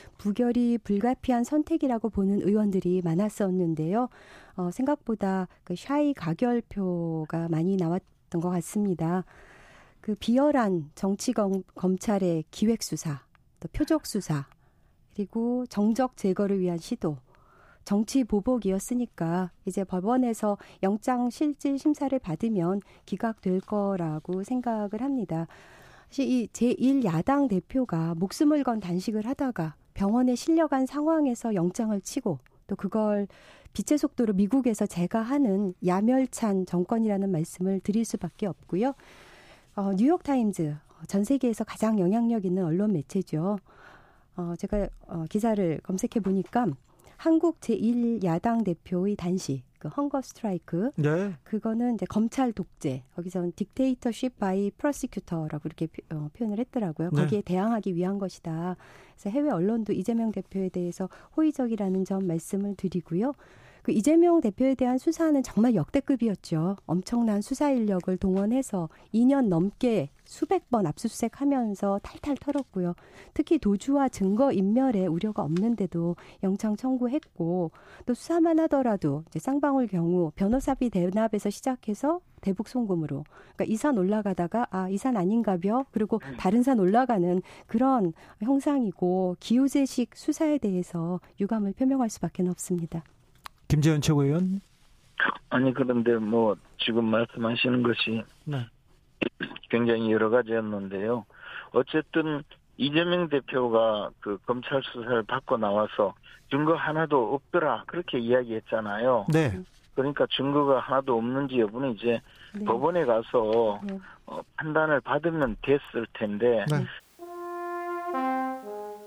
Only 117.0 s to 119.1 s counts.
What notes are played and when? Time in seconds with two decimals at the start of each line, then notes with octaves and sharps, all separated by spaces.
117.20 F4
118.14 C4
118.63 G#3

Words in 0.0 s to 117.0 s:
부결이 불가피한 선택이라고 보는 의원들이 많았었는데요. 어, 생각보다 그 샤이 가결표가 많이 나왔던 것 같습니다. 그 비열한 정치 검, 검찰의 기획 수사, 또 표적 수사, 그리고 정적 제거를 위한 시도, 정치 보복이었으니까 이제 법원에서 영장 실질 심사를 받으면 기각될 거라고 생각을 합니다. 사실 이 제1야당 대표가 목숨을 건 단식을 하다가 병원에 실려간 상황에서 영장을 치고 또 그걸 빛의 속도로 미국에서 제가 하는 야멸찬 정권이라는 말씀을 드릴 수밖에 없고요. 어, 뉴욕타임즈 전 세계에서 가장 영향력 있는 언론 매체죠. 어, 제가 어, 기사를 검색해 보니까 한국 제1야당 대표의 단식, 그 hunger strike, 네. 그거는 이제 검찰 독재, 거기서는 dictatorship by prosecutor라고 이렇게 표- 어, 표현을 했더라고요. 네. 거기에 대항하기 위한 것이다. 그래서 해외 언론도 이재명 대표에 대해서 호의적이라는 점 말씀을 드리고요. 그 이재명 대표에 대한 수사는 정말 역대급이었죠. 엄청난 수사 인력을 동원해서 2년 넘게 수백 번 압수수색하면서 탈탈 털었고요. 특히 도주와 증거 인멸에 우려가 없는데도 영장 청구했고 또 수사만 하더라도 이제 쌍방울 경우 변호사비 대납에서 시작해서 대북 송금으로 그러니까 이 산 올라가다가 아 이 산 아닌가벼 그리고 다른 산 올라가는 그런 형상이고 기우제식 수사에 대해서 유감을 표명할 수밖에 없습니다. 김재현 최고위원. 아니 그런데 뭐 지금 말씀하시는 것이 네. 굉장히 여러 가지였는데요. 어쨌든 이재명 대표가 그 검찰 수사를 받고 나와서 증거 하나도 없더라 그렇게 이야기했잖아요. 네. 그러니까 증거가 하나도 없는지 여부는 이제 네. 법원에 가서 네. 어, 판단을 받으면 됐을 텐데 네.